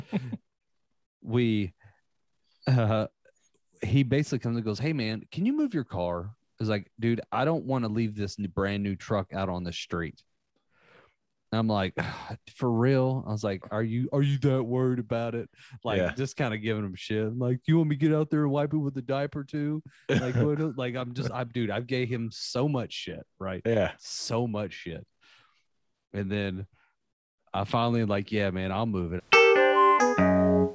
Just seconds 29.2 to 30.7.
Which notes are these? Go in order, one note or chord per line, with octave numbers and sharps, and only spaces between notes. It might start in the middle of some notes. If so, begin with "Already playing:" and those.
G4 A4 A#4
D4 C5
C6
B3 G#4
F#2 D#5